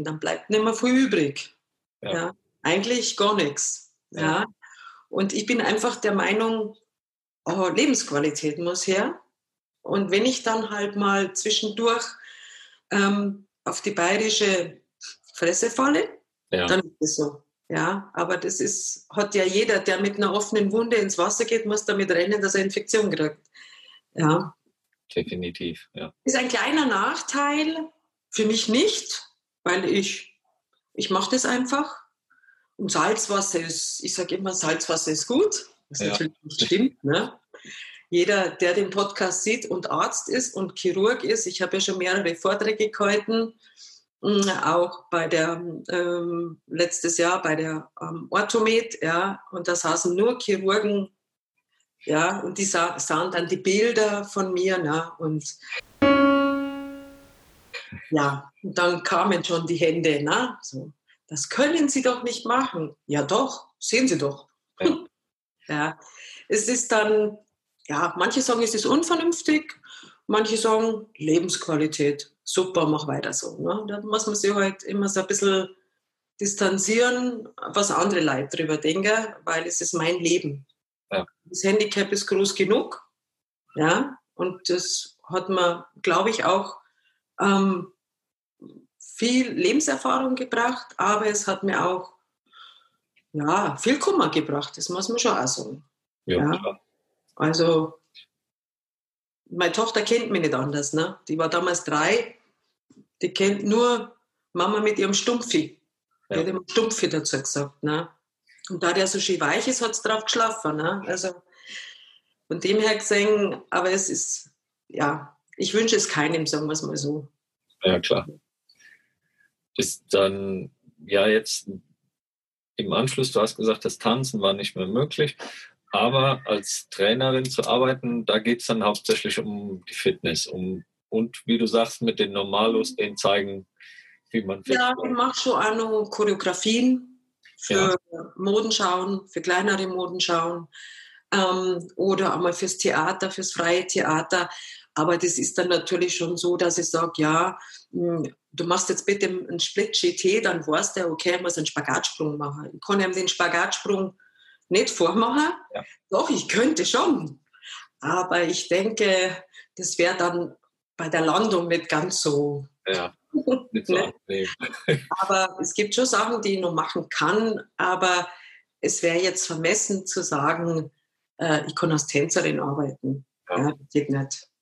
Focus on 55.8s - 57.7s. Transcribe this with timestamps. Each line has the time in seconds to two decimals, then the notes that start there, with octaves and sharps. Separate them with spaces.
56.02 C#4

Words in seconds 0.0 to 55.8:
Dann bleibt nicht mehr viel übrig. Ja. ja. Eigentlich gar nichts. Ja. ja. Und ich bin einfach der Meinung, oh, Lebensqualität muss her. Und wenn ich dann halt mal zwischendurch ähm, auf die bayerische Fresse falle, ja. dann ist es so. Ja, aber das ist, hat ja jeder, der mit einer offenen Wunde ins Wasser geht, muss damit rennen, dass er Infektion kriegt. Ja. Definitiv, ja. Ist ein kleiner Nachteil, für mich nicht, weil ich, ich mache das einfach. Und Salzwasser ist, ich sage immer, Salzwasser ist gut. Was ja. natürlich nicht stimmt. Ne? jeder, der den Podcast sieht und Arzt ist und Chirurg ist, ich habe ja schon mehrere Vorträge gehalten, auch bei der ähm, letztes Jahr bei der ähm, Orthomed, ja, und da saßen nur Chirurgen, ja, und die sah, sahen dann die Bilder von mir, na, und